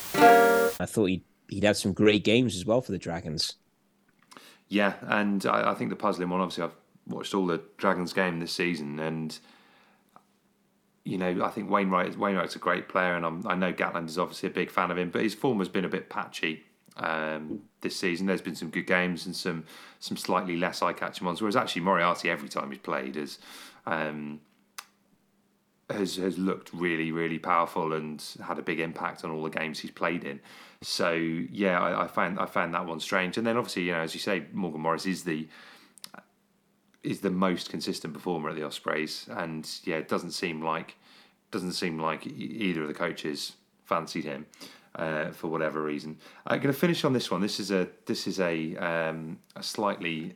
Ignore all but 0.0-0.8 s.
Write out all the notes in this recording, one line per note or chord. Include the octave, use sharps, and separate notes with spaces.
G3 A#3 C#4 D4 A#4